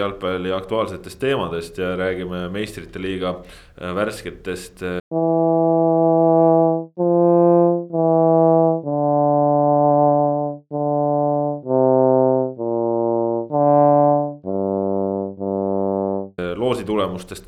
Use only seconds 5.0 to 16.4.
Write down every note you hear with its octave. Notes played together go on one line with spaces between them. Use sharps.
E3
F3
E3
D3
D3
C3
A#2
D3
G2
G2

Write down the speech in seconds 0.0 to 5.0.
jalgpalli aktuaalsetest teemadest ja räägime meistrite liiga värsketest